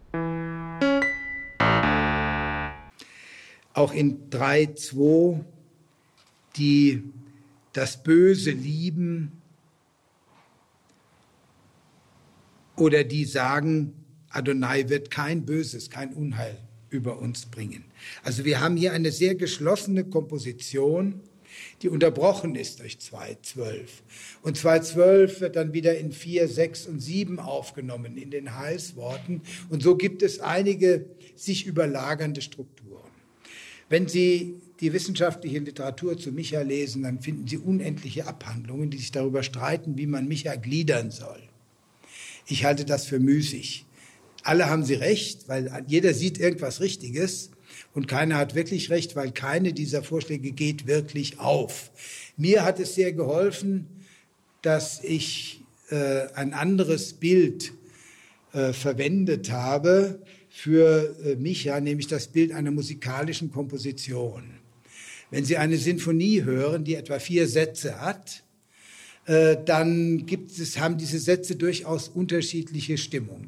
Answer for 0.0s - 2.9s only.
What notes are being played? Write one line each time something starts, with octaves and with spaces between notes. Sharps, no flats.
E3
C#4
B6
A1
D2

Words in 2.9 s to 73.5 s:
auch in 3.2, die das Böse lieben oder die sagen, Adonai wird kein Böses, kein Unheil über uns bringen. Also wir haben hier eine sehr geschlossene Komposition die unterbrochen ist durch 2.12. Und 2.12 wird dann wieder in 4, 6 und 7 aufgenommen in den Heilsworten. Und so gibt es einige sich überlagernde Strukturen. Wenn Sie die wissenschaftliche Literatur zu Micha lesen, dann finden Sie unendliche Abhandlungen, die sich darüber streiten, wie man Micha gliedern soll. Ich halte das für müßig. Alle haben sie recht, weil jeder sieht irgendwas Richtiges. Und keiner hat wirklich recht, weil keine dieser Vorschläge geht wirklich auf. Mir hat es sehr geholfen, dass ich äh, ein anderes Bild äh, verwendet habe für äh, Micha, nämlich das Bild einer musikalischen Komposition. Wenn Sie eine Sinfonie hören, die etwa vier Sätze hat, äh, dann gibt es, haben diese Sätze durchaus unterschiedliche Stimmung.